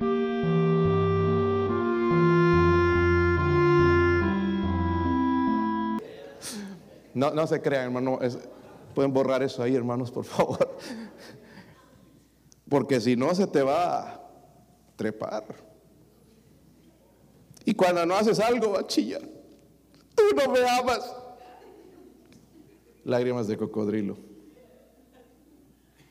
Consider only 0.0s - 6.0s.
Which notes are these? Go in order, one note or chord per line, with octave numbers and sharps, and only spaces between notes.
A#3 G4
E3
G2
A#3
A#3 F4
E3
F2
F2
D3 F4
F2
G3 E4
F2
C4
A3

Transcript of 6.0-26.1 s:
No, no se crean, hermano. pueden borrar eso ahí, hermanos, por favor. Porque si no, se te va a trepar. Y cuando no haces algo, va. Tú no me amas. Lágrimas de cocodrilo.